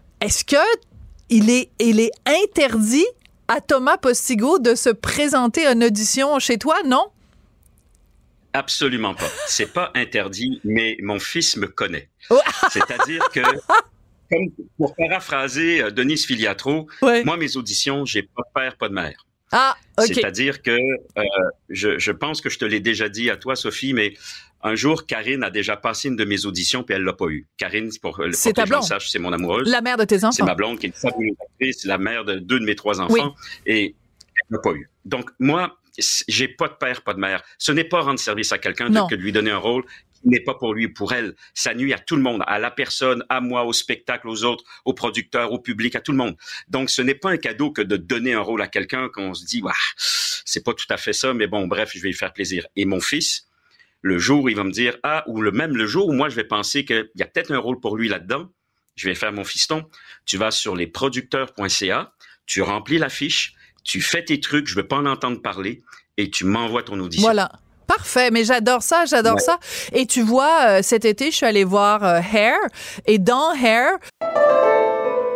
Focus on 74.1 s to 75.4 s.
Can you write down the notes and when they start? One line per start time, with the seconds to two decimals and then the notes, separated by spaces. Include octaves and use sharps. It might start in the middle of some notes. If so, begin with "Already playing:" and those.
74.21 E5
74.35 D5
74.49 C5
74.63 A4
75.04 B4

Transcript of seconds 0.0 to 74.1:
est-ce que il est, il est interdit à Thomas Postigo de se présenter à une audition chez toi, non? Absolument pas. C'est pas interdit, mais mon fils me connaît. C'est-à-dire que, comme pour paraphraser euh, Denise Filiatro, Ouais. moi, mes auditions, j'ai pas de père, pas de mère. Ah, OK. C'est-à-dire que euh, je, je pense que je te l'ai déjà dit à toi, Sophie, mais un jour, Karine a déjà passé une de mes auditions puis elle l'a pas eu. Karine, pour, pour C'est que ta blonde. c'est mon amoureuse. La mère de tes C'est enfants. ma blonde qui est une fabuleuse actrice, la mère de deux de mes trois enfants. Oui. Et elle l'a pas eu. Donc, moi, j'ai pas de père, pas de mère. Ce n'est pas rendre service à quelqu'un que de lui donner un rôle qui n'est pas pour lui ou pour elle. Ça nuit à tout le monde, à la personne, à moi, au spectacle, aux autres, aux producteurs, au public, à tout le monde. Donc, ce n'est pas un cadeau que de donner un rôle à quelqu'un qu'on se dit, Ouah, c'est pas tout à fait ça, mais bon, bref, je vais lui faire plaisir. Et mon fils, le jour où il va me dire, ah, ou le même le jour où moi, je vais penser qu'il y a peut-être un rôle pour lui là-dedans, je vais faire mon fiston. Tu vas sur lesproducteurs.ca, tu remplis la fiche, tu fais tes trucs, je veux pas en entendre parler, et tu m'envoies ton audition. Voilà. Parfait, mais j'adore ça, j'adore Ouais. ça. Et tu vois, euh, cet été, je suis allée voir euh, Hair, et dans Hair,